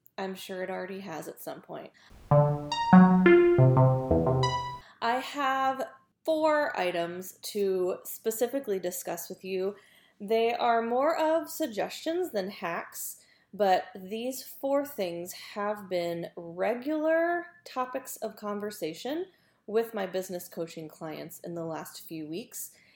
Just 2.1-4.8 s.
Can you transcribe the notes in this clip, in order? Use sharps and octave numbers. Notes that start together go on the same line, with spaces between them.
D3
A#5
F#3
F4
C3
C3
E2
C3
B5